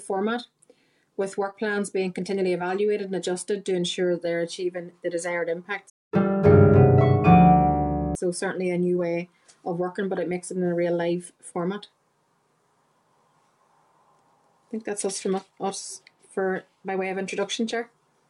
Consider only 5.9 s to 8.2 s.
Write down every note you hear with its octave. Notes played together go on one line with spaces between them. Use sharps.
G3 F4 A4
G#1 C#2 G2 G3 C#7
C3 B3
E5 C#6
D2 F3 G3 F#5 D6 D#7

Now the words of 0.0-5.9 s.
format, with work plans being continually evaluated and adjusted to ensure they're achieving the desired impact.